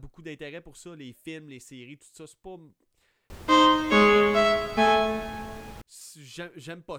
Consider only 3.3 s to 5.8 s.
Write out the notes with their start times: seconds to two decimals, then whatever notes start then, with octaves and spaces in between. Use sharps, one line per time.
3.49 D#4 C5
3.91 G#3 C#5
4.34 E5
4.77 A3 G#5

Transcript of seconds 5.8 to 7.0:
J'aime pas